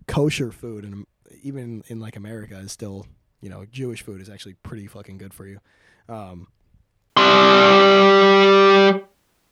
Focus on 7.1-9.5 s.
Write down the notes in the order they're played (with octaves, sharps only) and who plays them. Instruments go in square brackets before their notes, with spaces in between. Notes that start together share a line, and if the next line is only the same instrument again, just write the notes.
[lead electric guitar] G3 C6